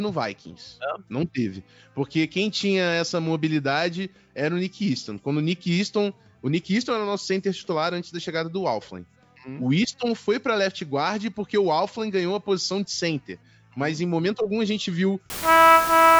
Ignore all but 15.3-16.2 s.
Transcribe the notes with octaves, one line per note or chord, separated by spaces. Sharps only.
E4
E4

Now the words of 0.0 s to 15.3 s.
no Vikings. É. Não teve. Porque quem tinha essa mobilidade era o Nick Easton. Quando o Nick Easton o Nick Easton era o nosso center titular antes da chegada do Alflin. Uhum. O Easton foi para left guard porque o Alflin ganhou a posição de center. Mas em momento algum a gente viu